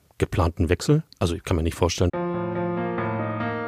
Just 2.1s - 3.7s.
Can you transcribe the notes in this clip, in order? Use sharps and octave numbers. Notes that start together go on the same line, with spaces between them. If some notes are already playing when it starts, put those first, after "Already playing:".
F3
A2
F3
A#3
A2
D#4
A#3